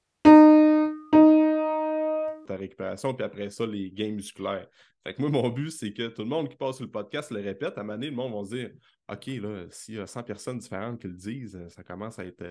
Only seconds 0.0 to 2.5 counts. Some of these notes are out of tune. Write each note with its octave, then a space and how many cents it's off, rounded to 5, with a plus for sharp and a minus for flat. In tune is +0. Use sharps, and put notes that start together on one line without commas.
D#4 -25
D#4 +0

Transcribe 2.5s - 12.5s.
ta récupération, puis après ça, les gains musculaires. Fait que moi, mon but, c'est que tout le monde qui passe sur le podcast le répète. À un moment donné, le monde va se dire OK, là, s'il y a 100 personnes différentes qui le disent, ça commence à être